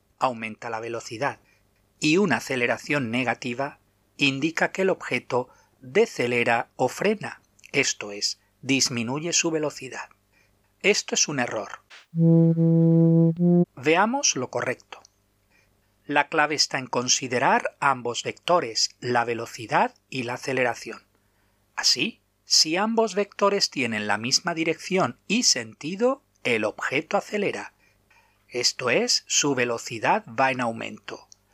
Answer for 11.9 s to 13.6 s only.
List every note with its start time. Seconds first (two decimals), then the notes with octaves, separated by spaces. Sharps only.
12.14 E3
12.55 E3
13.38 F3